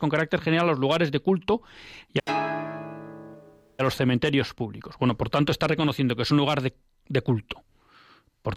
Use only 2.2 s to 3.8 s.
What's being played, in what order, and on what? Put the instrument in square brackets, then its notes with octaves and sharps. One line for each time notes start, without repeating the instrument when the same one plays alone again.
[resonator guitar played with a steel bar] A2 D#3 D4 G#4 E5 G#5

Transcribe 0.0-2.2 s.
con carácter general a los lugares de culto y